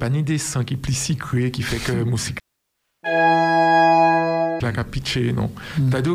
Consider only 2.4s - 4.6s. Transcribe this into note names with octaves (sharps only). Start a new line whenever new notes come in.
E3 E5 G#5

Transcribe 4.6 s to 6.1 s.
là a pitché, non. C'est-à-dire